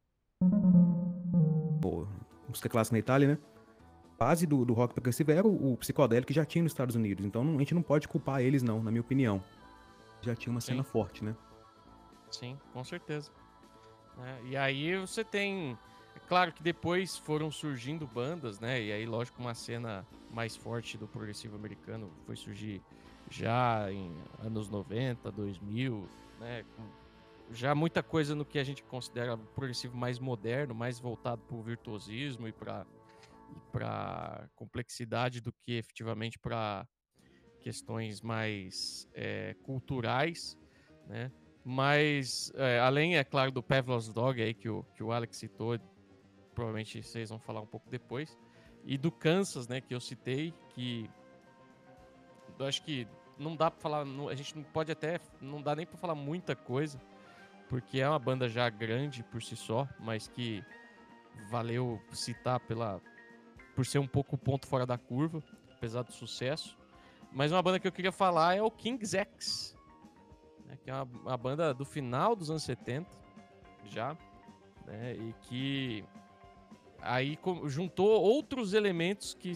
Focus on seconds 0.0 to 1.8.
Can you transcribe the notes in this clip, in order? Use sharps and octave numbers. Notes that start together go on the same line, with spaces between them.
F#3
G#3
F#3
F3
F3
D#3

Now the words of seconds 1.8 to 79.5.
ou música clássica na Itália, né? Base do, do rock progressivo era o, o, psicodélico que já tinha nos Estados Unidos. Então a gente não pode culpar eles, não, na minha opinião. Já tinha uma cena Sim. forte, né? Sim, com certeza. Né? E aí você tem. É claro que depois foram surgindo bandas, né? E aí, lógico, uma cena mais forte do progressivo americano foi surgir já em anos 90, 2000, né? Já muita coisa no que a gente considera progressivo mais moderno, mais voltado para o virtuosismo e para para complexidade do que efetivamente para questões mais é, culturais, né? Mas, é, além, é claro, do Pavlov's Dog aí que o, que o Alex citou, provavelmente vocês vão falar um pouco depois, e do Kansas, né, que eu citei, que eu acho que não dá pra falar. a gente não pode até. Não dá nem pra falar muita coisa. Porque é uma banda já grande por si só, mas que valeu citar pela. Por ser um pouco ponto fora da curva, apesar do sucesso. Mas uma banda que eu queria falar é o King's X. né, que é uma, uma banda do final dos anos 70, já. Né, e que aí juntou outros elementos que